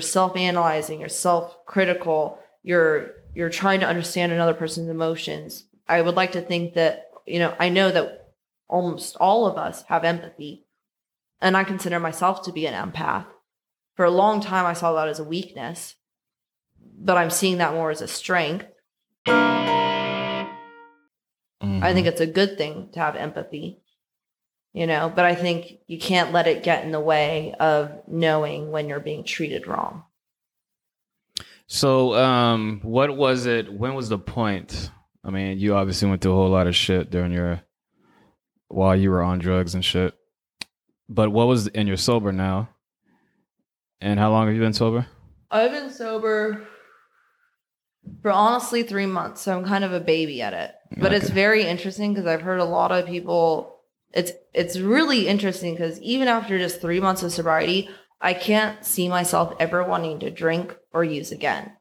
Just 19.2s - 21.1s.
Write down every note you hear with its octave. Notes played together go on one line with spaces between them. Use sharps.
G3 A#3 D4 E4 B4 F6
A#4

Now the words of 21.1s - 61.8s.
I Mhm. think it's a good thing to have empathy. you know, but I think you can't let it get in the way of knowing when you're being treated wrong. So, um, what was it? When was the point? I mean, you obviously went through a whole lot of shit during your while you were on drugs and shit. But what was and you're sober now? And how long have you been sober? I've been sober for honestly three months, so I'm kind of a baby at it. But it's very interesting because I've heard a lot of people. It's it's really interesting because even after just three months of sobriety, I can't see myself ever wanting to drink or use again.